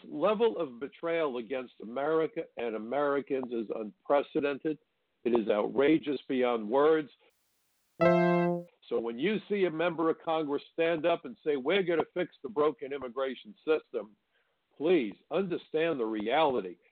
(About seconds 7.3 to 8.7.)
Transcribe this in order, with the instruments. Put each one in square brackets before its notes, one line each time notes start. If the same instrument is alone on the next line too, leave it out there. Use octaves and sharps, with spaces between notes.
[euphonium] F3 [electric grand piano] C5 E5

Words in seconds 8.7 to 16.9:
So when you see a member of Congress stand up and say, We're going to fix the broken immigration system, please understand the reality.